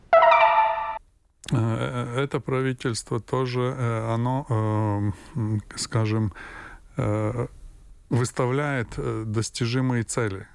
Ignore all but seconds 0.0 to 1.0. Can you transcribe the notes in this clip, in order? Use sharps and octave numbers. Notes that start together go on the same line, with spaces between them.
E5
A#5
D6
A5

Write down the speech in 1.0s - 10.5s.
это правительство тоже, э, оно, э, скажем, выставляет э, достижимые цели.